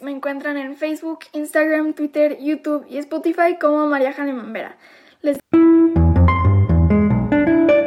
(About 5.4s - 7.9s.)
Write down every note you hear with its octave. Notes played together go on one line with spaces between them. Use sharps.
E4
E2
F2
C6
G2
E2
G#3
B1
D4
E4
D5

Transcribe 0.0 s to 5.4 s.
Me encuentran en Facebook, Instagram, Twitter, YouTube y Spotify como María Jane Vera. Les